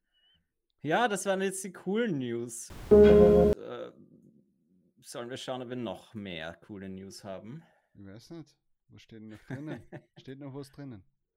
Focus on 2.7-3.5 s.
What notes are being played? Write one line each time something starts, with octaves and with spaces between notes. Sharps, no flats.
D2 G#3
F3
D2